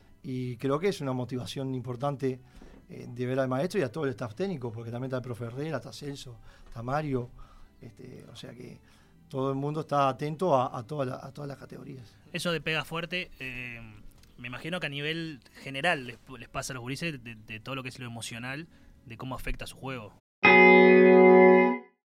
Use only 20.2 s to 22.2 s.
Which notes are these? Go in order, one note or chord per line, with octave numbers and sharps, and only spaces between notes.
F#3 B3 G#4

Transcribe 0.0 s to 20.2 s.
y creo que es una motivación importante eh, de ver al maestro y a todo el staff técnico, porque también está el profe Herrera, está Celso, está Mario. Este, o sea que todo el mundo está atento a, toda la- a todas las categorías. Eso de pega fuerte, eh, me imagino que a nivel general les, pasa a los gurises de, todo lo que es lo emocional, de cómo afecta su juego.